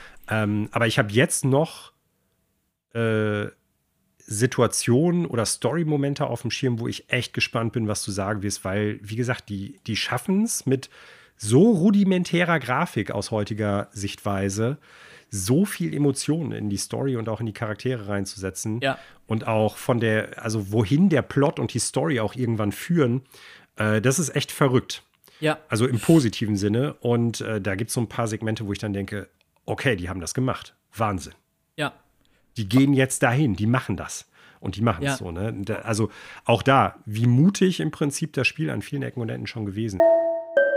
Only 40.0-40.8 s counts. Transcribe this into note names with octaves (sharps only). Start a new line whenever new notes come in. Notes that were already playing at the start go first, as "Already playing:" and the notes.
Already playing: E4 E5
C#5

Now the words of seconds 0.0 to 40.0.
Ähm, aber ich habe jetzt noch äh, Situationen oder Story-Momente auf dem Schirm, wo ich echt gespannt bin, was du sagen wirst, weil, wie gesagt, die, die schaffen es mit so rudimentärer Grafik aus heutiger Sichtweise so viel Emotionen in die Story und auch in die Charaktere reinzusetzen. Ja. Und auch von der, also wohin der Plot und die Story auch irgendwann führen, äh, das ist echt verrückt. Ja. Also im positiven Sinne. Und äh, da gibt es so ein paar Segmente, wo ich dann denke, okay, die haben das gemacht. Wahnsinn. Ja. Die gehen jetzt dahin, die machen das. Und die machen es ja. so, ne? Also auch da, wie mutig im Prinzip das Spiel an vielen Ecken und Enden schon gewesen